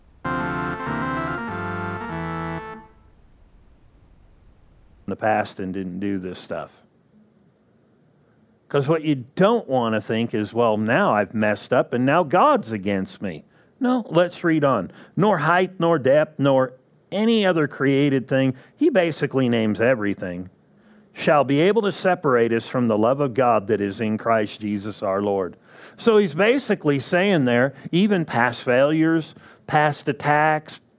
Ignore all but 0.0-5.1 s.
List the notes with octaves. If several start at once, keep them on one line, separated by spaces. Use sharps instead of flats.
D2 C3 F3 C4
A3
C4
D2 C3 E3 A#3
C4
E4
F4
A#3
G2 F3 A3
A#3
E2 E3 A3